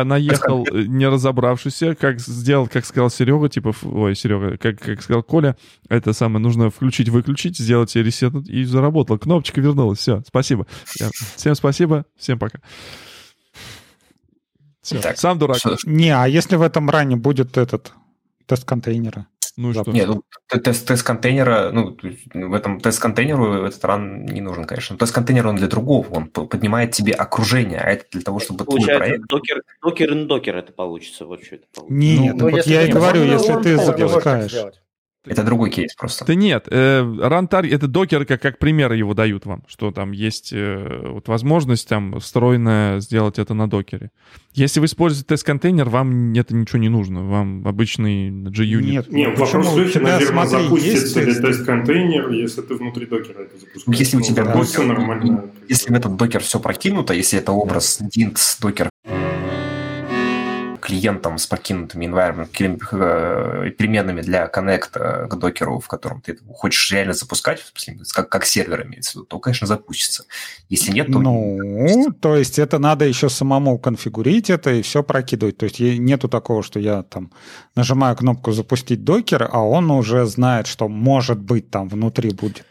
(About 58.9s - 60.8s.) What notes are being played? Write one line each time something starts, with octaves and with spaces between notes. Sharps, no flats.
F#2 C#3 E3
C3 D4
G#3 B3 F#4